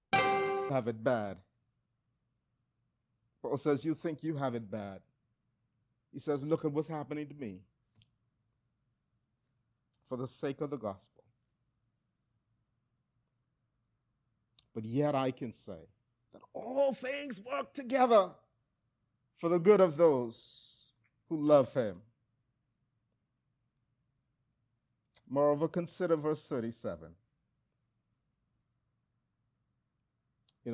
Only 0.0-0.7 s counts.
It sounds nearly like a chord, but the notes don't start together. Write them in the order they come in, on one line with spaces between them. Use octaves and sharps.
G5 G4 C5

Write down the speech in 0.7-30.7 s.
have it bad. Paul says, You think you have it bad. He says, Look at what's happening to me for the sake of the gospel. But yet I can say that all things work together for the good of those who love him. Moreover, consider verse 37. In